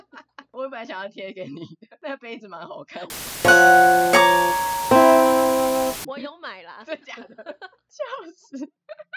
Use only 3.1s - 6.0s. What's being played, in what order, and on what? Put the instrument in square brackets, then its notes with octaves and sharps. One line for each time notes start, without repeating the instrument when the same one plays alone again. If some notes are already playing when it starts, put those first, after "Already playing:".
[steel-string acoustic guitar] F3 [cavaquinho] C#5 F#5
[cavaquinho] C#5 A#5 D6
[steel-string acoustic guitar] C4 E4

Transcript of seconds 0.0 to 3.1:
我本来想要贴给你的，那个杯子蛮好看的。